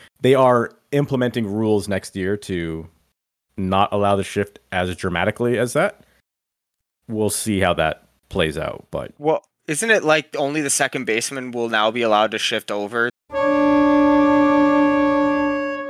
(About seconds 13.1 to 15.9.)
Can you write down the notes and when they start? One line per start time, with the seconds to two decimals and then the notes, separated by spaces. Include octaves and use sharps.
13.34 D4 C#5